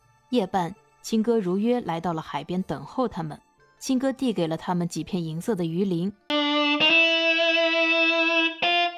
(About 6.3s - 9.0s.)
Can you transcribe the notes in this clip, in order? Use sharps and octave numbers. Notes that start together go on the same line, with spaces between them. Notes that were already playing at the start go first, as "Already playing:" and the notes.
Already playing: D4
D#4
E4
F4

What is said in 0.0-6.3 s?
夜半，青哥如约来到了海边等候他们。青哥递给了他们几片银色的鱼鳞，